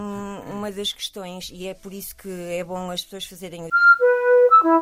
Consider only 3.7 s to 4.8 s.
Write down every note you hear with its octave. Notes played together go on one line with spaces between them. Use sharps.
F6
B4
E6
E4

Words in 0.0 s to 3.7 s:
um- uma das questões e é por isso que é bom as pessoas fazerem o